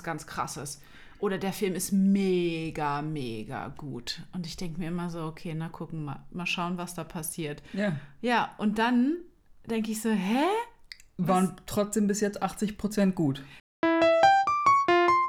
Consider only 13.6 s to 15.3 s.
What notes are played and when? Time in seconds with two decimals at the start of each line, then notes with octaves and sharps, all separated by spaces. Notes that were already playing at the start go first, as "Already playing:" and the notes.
13.83 E4
14.02 E5
14.23 G5
14.47 D6
14.66 C#6
14.88 F4
15.08 C6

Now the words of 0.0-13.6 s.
ganz krasses. Oder der Film ist mega, mega gut. Und ich denke mir immer so, okay, na gucken mal, mal schauen, was da passiert. Ja. Ja, und dann denke ich so, hä? Waren trotzdem bis jetzt 80% gut.